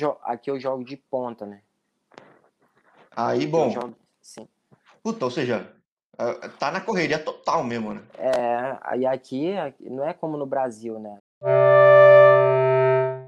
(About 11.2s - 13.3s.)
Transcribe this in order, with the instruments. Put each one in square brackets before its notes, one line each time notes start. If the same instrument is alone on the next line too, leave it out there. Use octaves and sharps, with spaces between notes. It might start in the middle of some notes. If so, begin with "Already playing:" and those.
[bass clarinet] C3 [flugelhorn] D5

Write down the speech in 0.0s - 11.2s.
aqui eu jogo de ponta, né? Aí, aqui bom. Jogo... Sim. Puta, ou seja, tá na correria total mesmo, né? É, aí aqui não é como no Brasil, né?